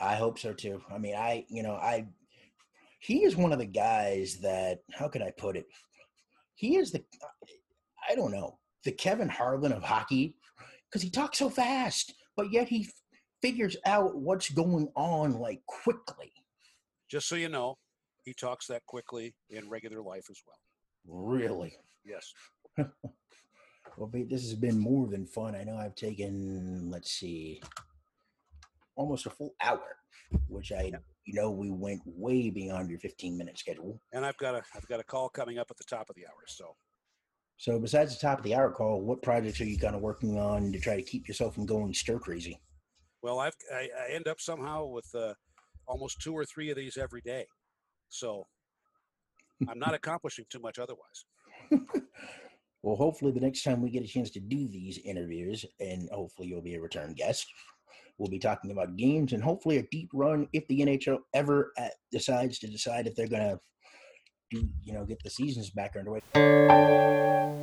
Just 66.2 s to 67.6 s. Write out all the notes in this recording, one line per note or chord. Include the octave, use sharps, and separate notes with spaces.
D3 C#5
G5 A5